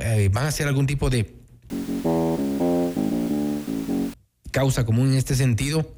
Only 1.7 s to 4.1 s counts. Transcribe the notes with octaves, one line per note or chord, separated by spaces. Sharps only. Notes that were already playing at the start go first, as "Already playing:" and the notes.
F#1
F#1
E2
C#2
F2
G#1
A#1
D2
A1
F#1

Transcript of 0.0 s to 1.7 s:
eh, ¿Van a hacer algún tipo de